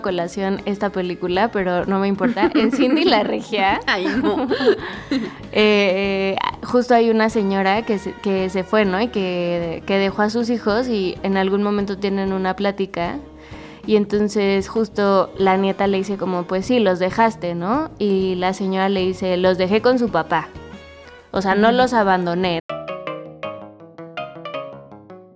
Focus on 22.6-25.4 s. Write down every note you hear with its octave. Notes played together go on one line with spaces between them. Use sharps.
D#2 D5 E5
F#3 C#5 D#5
D#3 C5 D5
D#2
G#2 C#5 D#5
G#2
E3
E3
C#2 D#5 F5
E3
D5
C#3 C#5 D#5
C#2
G#2
F#3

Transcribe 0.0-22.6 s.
colación esta película, pero no me importa. En Cindy la Regia, Ay, no. eh, justo hay una señora que se, que se fue, ¿no? Y que, que dejó a sus hijos y en algún momento tienen una plática. Y entonces justo la nieta le dice como, pues sí, los dejaste, ¿no? Y la señora le dice, los dejé con su papá. O sea, no los abandoné,